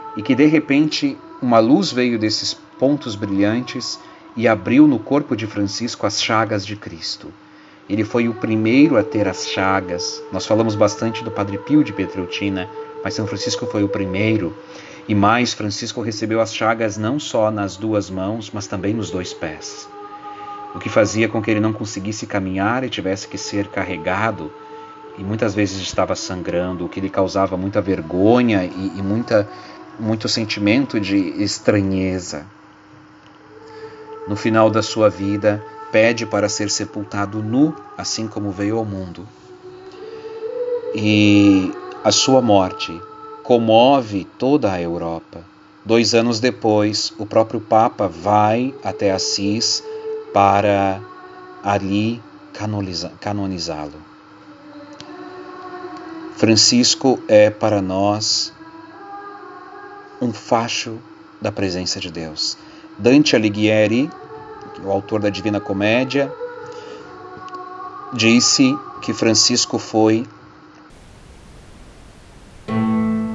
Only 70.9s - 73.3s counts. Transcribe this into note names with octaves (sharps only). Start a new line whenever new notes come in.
A2 E3 A3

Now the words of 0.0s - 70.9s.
e que de repente uma luz veio desses pontos brilhantes e abriu no corpo de Francisco as chagas de Cristo. Ele foi o primeiro a ter as chagas. Nós falamos bastante do Padre Pio de Petreutina, mas São Francisco foi o primeiro. E mais, Francisco recebeu as chagas não só nas duas mãos, mas também nos dois pés. O que fazia com que ele não conseguisse caminhar e tivesse que ser carregado, e muitas vezes estava sangrando, o que lhe causava muita vergonha e, e muita, muito sentimento de estranheza. No final da sua vida, pede para ser sepultado nu, assim como veio ao mundo. E a sua morte comove toda a Europa. Dois anos depois, o próprio Papa vai até Assis para ali canonizá-lo. Francisco é para nós um facho da presença de Deus. Dante Alighieri, o autor da Divina Comédia, disse que Francisco foi